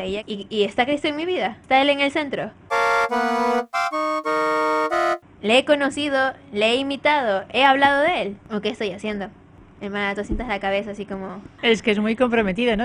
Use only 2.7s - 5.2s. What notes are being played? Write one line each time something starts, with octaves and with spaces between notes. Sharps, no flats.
A#4 C#5 F5 A5 D6
A#3 B3 B4 F#5
F5 G5 C6 D6 E6
D#4 C#6
D#4 A#4 C#6
F4 D#5 E5 F#5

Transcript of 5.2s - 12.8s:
Le he conocido, le he imitado, he hablado de Él. ¿O qué estoy haciendo? Hermana, tú sientas la cabeza así como... Es que es muy comprometido, ¿no?